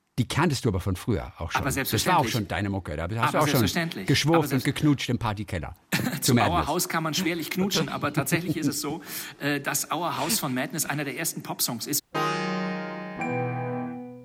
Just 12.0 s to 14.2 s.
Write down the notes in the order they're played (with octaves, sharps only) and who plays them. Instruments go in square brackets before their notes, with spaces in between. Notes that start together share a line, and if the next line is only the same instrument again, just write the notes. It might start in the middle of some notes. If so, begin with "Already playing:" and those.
[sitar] D#3 G#3 D#4 [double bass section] F#3 [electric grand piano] F4 A#4
[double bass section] B2 B3 [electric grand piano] E3 G5 D7